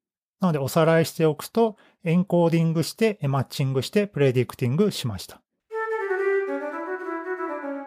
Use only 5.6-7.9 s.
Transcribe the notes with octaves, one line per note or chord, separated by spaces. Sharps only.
A4
A4
G4
F#4
G4
C#4
D4
E4
F#4
F#4
E4
F#4
E4
D4
C#4